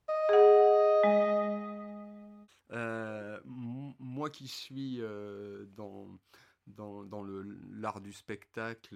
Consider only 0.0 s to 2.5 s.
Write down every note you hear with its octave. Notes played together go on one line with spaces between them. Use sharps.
D#5
G#4 F#5
G#3